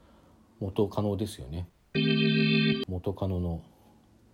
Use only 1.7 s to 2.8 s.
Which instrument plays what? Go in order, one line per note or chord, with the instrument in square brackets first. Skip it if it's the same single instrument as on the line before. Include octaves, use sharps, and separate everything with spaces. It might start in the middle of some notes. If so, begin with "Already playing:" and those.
[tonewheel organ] D#3 A3 C4 G4